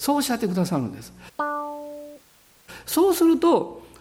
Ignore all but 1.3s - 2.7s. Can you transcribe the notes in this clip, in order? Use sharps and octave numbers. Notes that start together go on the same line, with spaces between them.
D4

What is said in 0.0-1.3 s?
そうおっしゃってくださるんです。